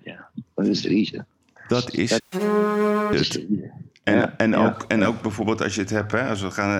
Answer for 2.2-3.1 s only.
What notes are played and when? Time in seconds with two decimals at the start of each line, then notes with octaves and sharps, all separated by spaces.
2.33 F#3
2.40 G#3